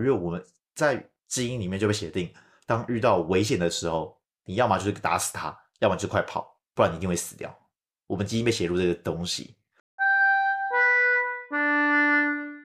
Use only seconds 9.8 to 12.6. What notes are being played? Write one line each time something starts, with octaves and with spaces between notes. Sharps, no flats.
G5
B4
D4